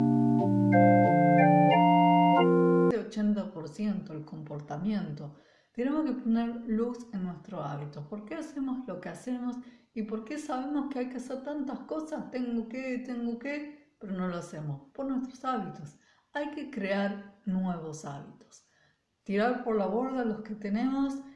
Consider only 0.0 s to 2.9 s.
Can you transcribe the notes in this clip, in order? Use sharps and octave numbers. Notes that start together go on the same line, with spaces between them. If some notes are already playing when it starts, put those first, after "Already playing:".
Already playing: C3 A#3 D4
A#2 G3 D4
C5 F5
D3 F3 D4
D5 G5
F3 D4 F5 A#5
F3 C4 F4 A#4